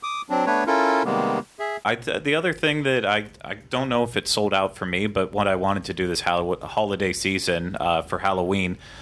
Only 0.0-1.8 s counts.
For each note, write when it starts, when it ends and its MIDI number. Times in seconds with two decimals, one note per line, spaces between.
0.03 0.22 86
0.03 0.22 87
0.30 0.46 54
0.30 0.46 60
0.30 0.46 62
0.46 0.64 57
0.46 0.64 59
0.46 0.64 62
0.46 0.64 71
0.46 0.64 73
0.67 1.03 61
0.67 1.03 64
0.67 1.03 65
0.67 1.03 69
0.67 1.03 70
1.05 1.39 48
1.05 1.39 51
1.05 1.39 55
1.05 1.39 56
1.05 1.39 58
1.05 1.39 59
1.59 1.77 68
1.59 1.77 76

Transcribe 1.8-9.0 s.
I, the other thing that I, I don't know if it sold out for me, but what I wanted to do this holiday season uh, for Halloween,